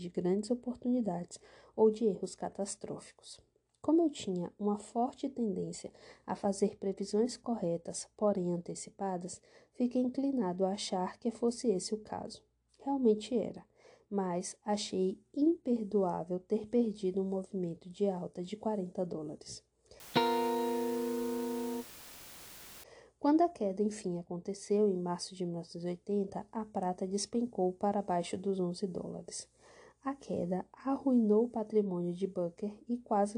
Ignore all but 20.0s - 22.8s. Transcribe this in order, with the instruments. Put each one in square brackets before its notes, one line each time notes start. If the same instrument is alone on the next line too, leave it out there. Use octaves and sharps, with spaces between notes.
[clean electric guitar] B3 F4 A#4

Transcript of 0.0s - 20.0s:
de grandes oportunidades ou de erros catastróficos. Como eu tinha uma forte tendência a fazer previsões corretas, porém antecipadas, fiquei inclinado a achar que fosse esse o caso. Realmente era mas achei imperdoável ter perdido um movimento de alta de 40 dólares.